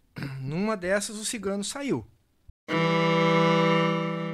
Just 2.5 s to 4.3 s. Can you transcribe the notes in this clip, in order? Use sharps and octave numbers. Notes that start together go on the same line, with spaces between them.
E3 G3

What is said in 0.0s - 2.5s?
numa dessas, o cigano saiu.